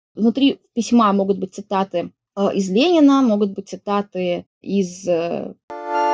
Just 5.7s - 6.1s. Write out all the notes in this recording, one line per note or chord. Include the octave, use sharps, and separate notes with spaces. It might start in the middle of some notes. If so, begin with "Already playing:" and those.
Already playing: D4 F4 A4
F6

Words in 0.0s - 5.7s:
Внутри письма могут быть цитаты э, из Ленина, могут быть цитаты из э,